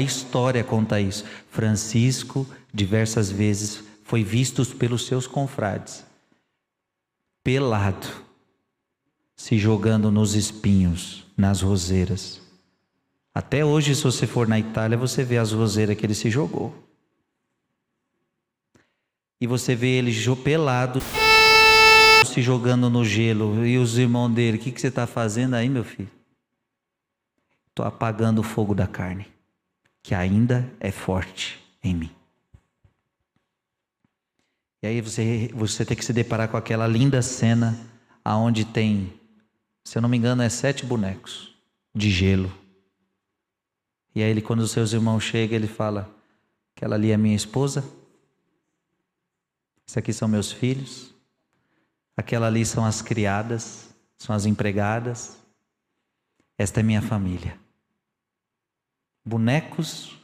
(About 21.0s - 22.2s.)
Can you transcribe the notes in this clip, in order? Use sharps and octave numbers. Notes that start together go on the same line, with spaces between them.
A4